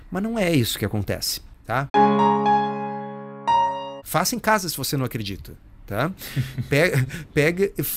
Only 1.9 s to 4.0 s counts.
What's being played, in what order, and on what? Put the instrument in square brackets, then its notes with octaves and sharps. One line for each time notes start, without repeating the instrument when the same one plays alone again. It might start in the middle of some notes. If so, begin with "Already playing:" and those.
[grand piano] C#3 G#3 C#4 G#5
A#5
G#5
A#5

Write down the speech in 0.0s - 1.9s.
Mas não é isso que acontece, tá?